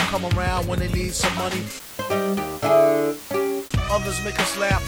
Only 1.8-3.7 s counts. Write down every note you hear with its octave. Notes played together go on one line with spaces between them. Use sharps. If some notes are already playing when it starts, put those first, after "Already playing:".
C5
G3 D#4 G4
D#2 G4
D3 E4 G#4
C#4 G4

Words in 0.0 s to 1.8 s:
come around when they need some money.